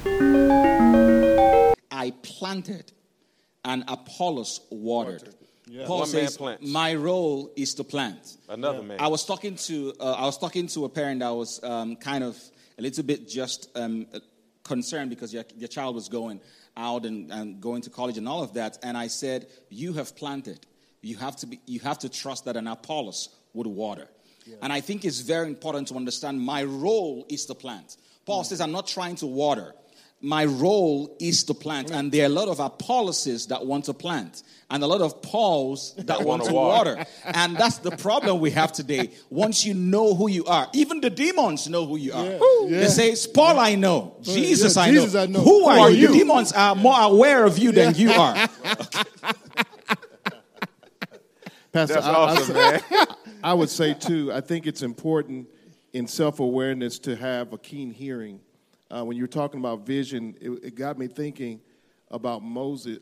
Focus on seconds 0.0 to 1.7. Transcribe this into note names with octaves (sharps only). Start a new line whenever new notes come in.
G4
C#4
C#5
G#5
E4
A#3
C#5
E4
C#5
G5
A#4